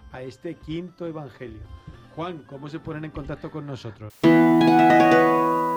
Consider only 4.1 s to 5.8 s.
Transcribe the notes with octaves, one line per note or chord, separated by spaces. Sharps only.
E3 B3
G#5
F#5
E5
D#5
C#5
B4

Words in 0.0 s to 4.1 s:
a este quinto evangelio. Juan, ¿cómo se ponen en contacto con nosotros?